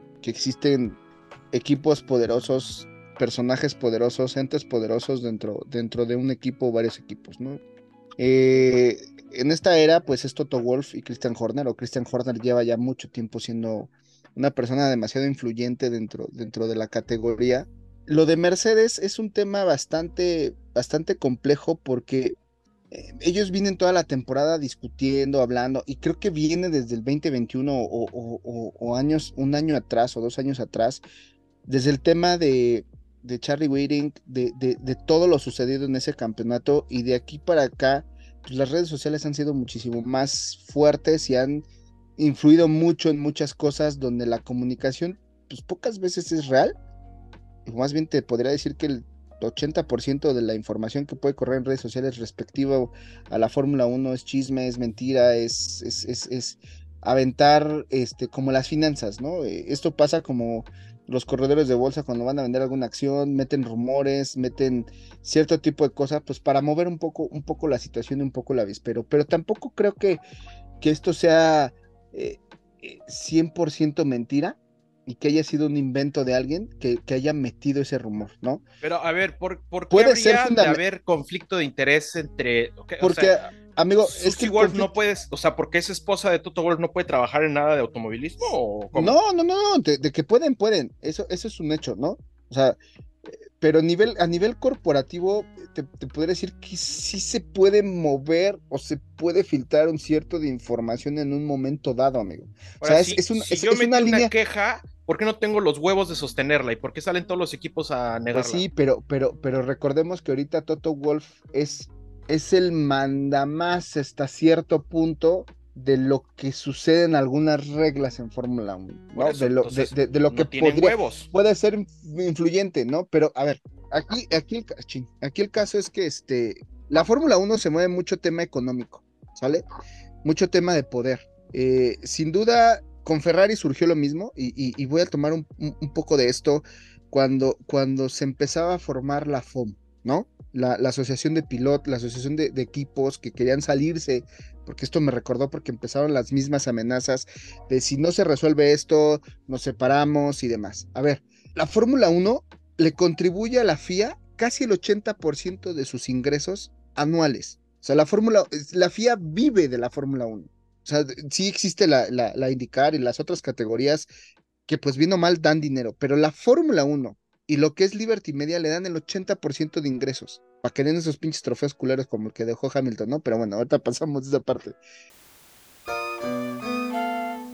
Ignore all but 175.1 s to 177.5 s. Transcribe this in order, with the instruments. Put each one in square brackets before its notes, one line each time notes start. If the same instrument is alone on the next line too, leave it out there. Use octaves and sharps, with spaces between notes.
[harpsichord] F4 A#4 D5 [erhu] D#6
[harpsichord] B2 D4 [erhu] D5
[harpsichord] A3 B3 [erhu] D#6
[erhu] A4 [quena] F5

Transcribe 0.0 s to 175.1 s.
que, existen equipos poderosos, personajes poderosos, entes poderosos dentro, dentro de un equipo o varios equipos, ¿no? Eh, en esta era, pues es Toto Wolf y Christian Horner, o Christian Horner lleva ya mucho tiempo siendo una persona demasiado influyente dentro, dentro de la categoría. Lo de Mercedes es un tema bastante, bastante complejo porque eh, ellos vienen toda la temporada discutiendo, hablando, y creo que viene desde el 2021 o, o, años, un año atrás o dos años atrás, desde el tema de, de Charlie Whiting, de, de, de todo lo sucedido en ese campeonato y de aquí para acá, pues las redes sociales han sido muchísimo más fuertes y han influido mucho en muchas cosas donde la comunicación, pues pocas veces es real. Más bien te podría decir que el 80% de la información que puede correr en redes sociales respectivo a la Fórmula 1 es chisme, es mentira, es, es, es, es aventar este, como las finanzas, ¿no? Eh, Esto pasa como los corredores de bolsa cuando van a vender alguna acción, meten rumores, meten cierto tipo de cosas, pues para mover un poco, un poco la situación y un poco la avispero. Pero tampoco creo que, que esto sea eh, eh, 100% mentira y que haya sido un invento de alguien que, que haya metido ese rumor, ¿no? Pero a ver, ¿por, por qué Puede ser habría de haber conflicto de interés entre... o Porque, sea, amigo, es que Wolf conflicto- no puedes, o sea, porque es esposa de Toto Wolf, no puede trabajar en nada de automovilismo o cómo? No, no, no, de, de que pueden, pueden. Eso, eso es un hecho, ¿no? O sea, pero a nivel, a nivel corporativo, te, te podría decir que sí se puede mover o se puede filtrar un cierto de información en un momento dado, amigo. O sea, es, si, es una, si es- yo es una una, queja, ¿por qué no tengo los huevos de sostenerla? ¿Y por qué salen todos los equipos a negarla? Pues sí, pero, pero, pero recordemos que ahorita Toto Wolf es, es el mandamás hasta cierto punto de lo que sucede en algunas reglas en Fórmula 1, Por ¿no? eso, de, lo, de, entonces, de- de lo no que podría, huevos. puede ser inf- influyente, ¿no? Pero a ver, aquí, aquí, el, aquí el caso es que este, la Fórmula 1 se mueve mucho tema económico, ¿sale? Mucho tema de poder. Eh, sin duda, con Ferrari surgió lo mismo, y, y- y voy a tomar un, un- un poco de esto cuando, cuando se empezaba a formar la FOM, ¿no? La, la asociación de pilotos, la asociación de, de equipos que querían salirse, porque esto me recordó porque empezaron las mismas amenazas de si no se resuelve esto, nos separamos y demás. A ver, la Fórmula 1 le contribuye a la FIA casi el 80% de sus ingresos anuales. O sea, la Fórmula, la FIA vive de la Fórmula 1. O sea, sí existe la, la, la IndyCar y las otras categorías que pues bien o mal dan dinero, pero la Fórmula 1 y lo que es Liberty Media le dan el 80% de ingresos. Para que den esos pinches trofeos culeros como el que dejó Hamilton, ¿no? Pero bueno, ahorita pasamos esa parte.